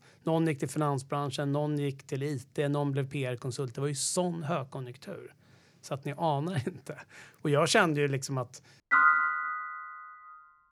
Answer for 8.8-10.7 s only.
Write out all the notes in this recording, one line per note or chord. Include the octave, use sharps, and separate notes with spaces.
C6 D#6 F6 F#6 B6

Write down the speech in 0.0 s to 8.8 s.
Någon gick till finansbranschen, någon gick till IT, någon blev PR-konsult. Det var ju sån högkonjunktur. Så att ni anar inte. Och jag kände ju liksom att